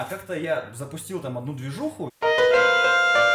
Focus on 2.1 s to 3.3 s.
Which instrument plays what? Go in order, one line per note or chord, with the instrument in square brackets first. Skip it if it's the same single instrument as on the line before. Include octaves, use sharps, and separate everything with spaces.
[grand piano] A#4 [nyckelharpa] D#5
[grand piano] B4
[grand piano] C5 [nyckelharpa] F5
[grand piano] C5
D5